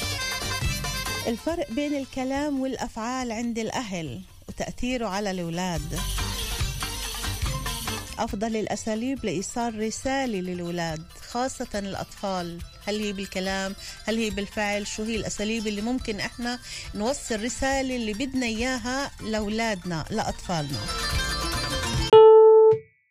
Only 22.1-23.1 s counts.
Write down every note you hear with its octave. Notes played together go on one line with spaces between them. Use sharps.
A4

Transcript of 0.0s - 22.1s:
الفرق بين الكلام والأفعال عند الأهل وتأثيره على الأولاد. أفضل الأساليب لإيصال رسالة للأولاد خاصة الأطفال. هل هي بالكلام؟ هل هي بالفعل؟ شو هي الأساليب اللي ممكن إحنا نوصل رسالة اللي بدنا إياها لأولادنا لأطفالنا؟